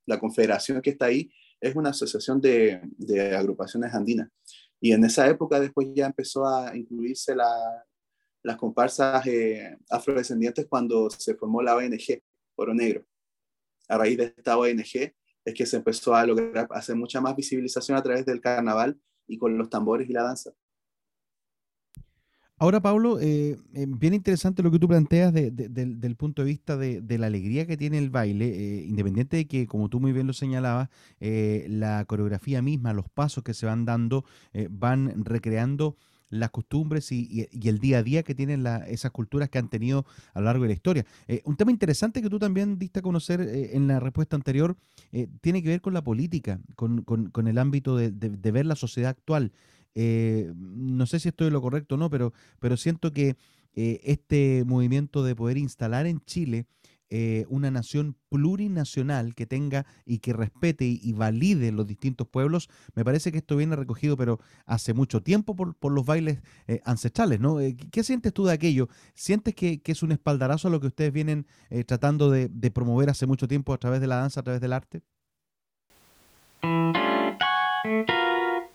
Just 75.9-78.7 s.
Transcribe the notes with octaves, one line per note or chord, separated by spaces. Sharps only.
E3
G3 A3 C#4 D4 F4
F#5 G#5 C#6
A3
F4 F#4 A#4 B4 F5